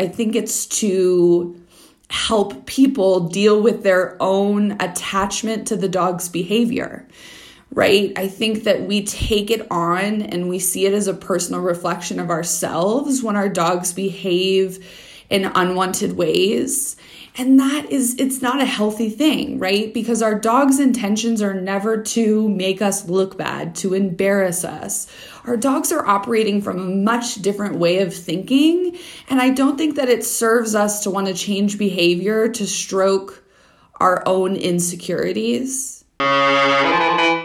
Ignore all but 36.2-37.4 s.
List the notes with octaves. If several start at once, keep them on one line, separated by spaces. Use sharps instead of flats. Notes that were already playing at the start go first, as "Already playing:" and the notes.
Already playing: C#3
E3
F3
E3
F3
E3